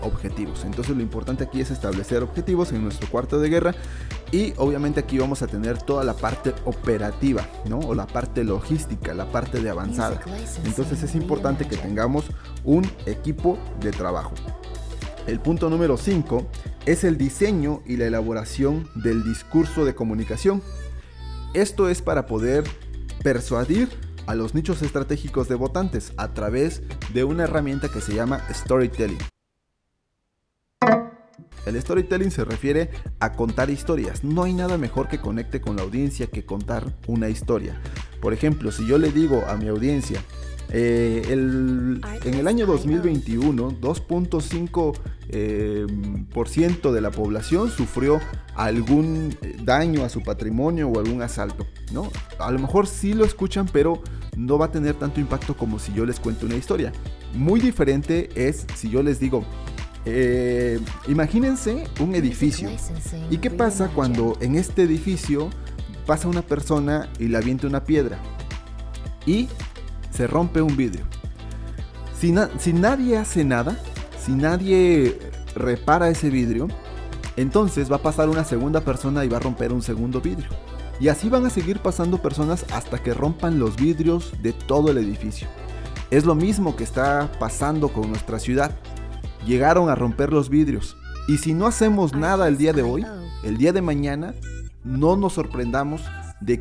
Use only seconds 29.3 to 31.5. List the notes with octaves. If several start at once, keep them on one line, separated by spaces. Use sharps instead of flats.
B3
A3
A#3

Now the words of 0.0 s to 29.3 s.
objetivos. Entonces lo importante aquí es establecer objetivos en nuestro cuarto de guerra y obviamente aquí vamos a tener toda la parte operativa, ¿no? O la parte logística, la parte de avanzada. Entonces es importante que tengamos un equipo de trabajo. El punto número 5 es el diseño y la elaboración del discurso de comunicación. Esto es para poder persuadir a los nichos estratégicos de votantes a través de una herramienta que se llama storytelling.